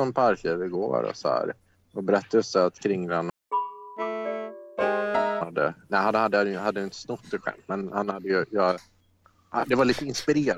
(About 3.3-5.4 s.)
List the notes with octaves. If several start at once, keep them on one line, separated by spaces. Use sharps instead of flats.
G#4 B5 D6
A3 F4 D6
G4 D5
G#3 G4 A#4 C5 G#5
E5 A#5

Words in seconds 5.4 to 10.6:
hade... Nej, han hade, hade, hade inte snott det själv, men han hade ju... Jag, ja, det var lite inspirerat